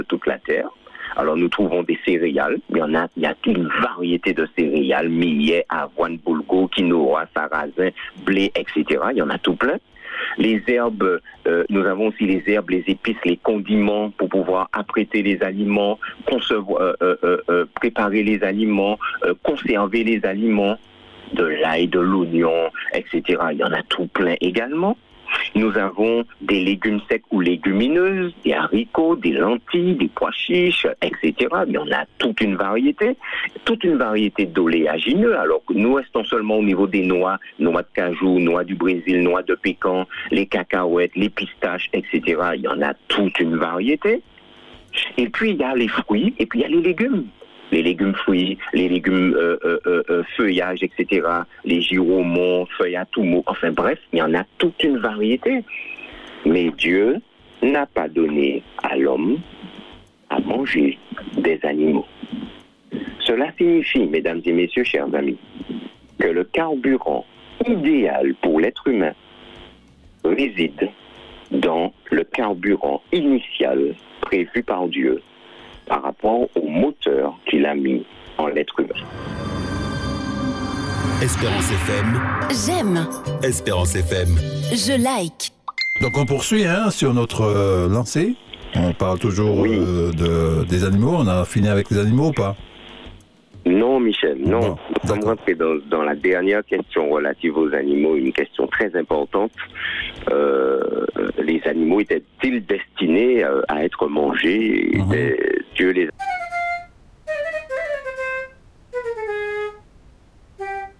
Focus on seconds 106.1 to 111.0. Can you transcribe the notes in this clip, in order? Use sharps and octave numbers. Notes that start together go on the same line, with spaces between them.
G5
F#5
F5
F5
D#5
D5
E5
D#5
C5
E5
D5
C#5
C5
C5
B4
A#4
A4
G#4
G4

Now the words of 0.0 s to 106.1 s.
toute la terre. Alors nous trouvons des céréales, il y en a, il y a une variété de céréales, millet, avoine, boulgour, quinoa, sarrasin, blé, etc. Il y en a tout plein. Les herbes, euh, nous avons aussi les herbes, les épices, les condiments pour pouvoir apprêter les aliments, concevoir, euh, euh, préparer les aliments, conserver les aliments, de l'ail, de l'oignon, etc. Il y en a tout plein également. Nous avons des légumes secs ou légumineuses, des haricots, des lentilles, des pois chiches, etc. Mais on a toute une variété, toute une variété d'oléagineux. Alors que nous restons seulement au niveau des noix, noix de cajou, noix du Brésil, noix de pécan, les cacahuètes, les pistaches, etc. Il y en a toute une variété. Et puis il y a les fruits et puis il y a les légumes les légumes fruits, les légumes euh, euh, euh, feuillages, etc., les giromons, feuilles à tout mot, enfin bref, il y en a toute une variété. Mais Dieu n'a pas donné à l'homme à manger des animaux. Cela signifie, mesdames et messieurs, chers amis, que le carburant idéal pour l'être humain réside dans le carburant initial prévu par Dieu par rapport au moteur qu'il a mis en l'être humain. Espérance FM. J'aime. Espérance FM. Je like. Donc on poursuit hein, sur notre euh, lancée. On parle toujours Oui. euh, de, des animaux. On a fini avec les animaux ou pas? Non, Michel, non. Bon, Nous sommes d'accord. rentrés dans, dans la dernière question relative aux animaux, une question très importante. Euh, les animaux étaient-ils destinés euh, à être mangés? Mhm. Dieu les